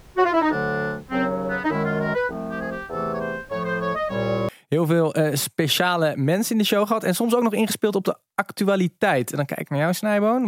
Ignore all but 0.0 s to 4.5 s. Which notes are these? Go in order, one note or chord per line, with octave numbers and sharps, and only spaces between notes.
F#4
F4
E4
D#4
D2 D3 F#3 A3 D4
D#2 C#3 F#3 C4
B3
D#4
F#2 D#3 G#3 E4
F4
A#4
B4
C2 C3 F3 A3
G4
G#4
G4
E2 C3 E3 A3 A4
C#5
C5
A2 F3 A3 C#5
C5
C#5
D#5
C2 A#2 G3 C#5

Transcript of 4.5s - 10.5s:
heel veel eh, speciale mensen in de show gehad. En soms ook nog ingespeeld op de actualiteit. En dan kijk ik naar jou, Snijboon.